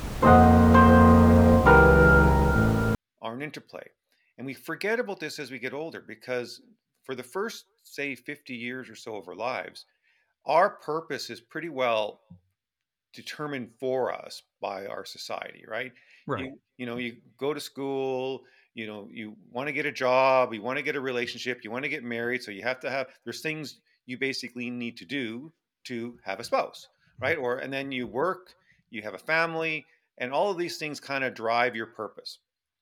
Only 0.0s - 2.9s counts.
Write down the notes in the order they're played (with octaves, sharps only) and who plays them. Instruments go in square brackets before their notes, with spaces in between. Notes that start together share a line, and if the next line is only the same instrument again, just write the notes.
[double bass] F2 A#3 [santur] C5 D#5 F#5
[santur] C5
[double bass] C#2 E3 [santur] G3 A#4 B4
[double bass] A1